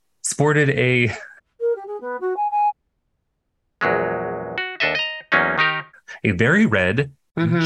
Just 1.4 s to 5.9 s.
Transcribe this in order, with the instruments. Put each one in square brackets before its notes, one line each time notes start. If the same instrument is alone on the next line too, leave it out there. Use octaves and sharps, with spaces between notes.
[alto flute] A#4
G4
G#4
B3
F#4
G#5
G#5
[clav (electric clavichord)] A#1 E2 F#3 G#3
F#4
D#2 D4 A4 D#5 E5
D#5 A#5
E2 F#3 A#3 C#4 D#4
D#3 D#4 G4 A#4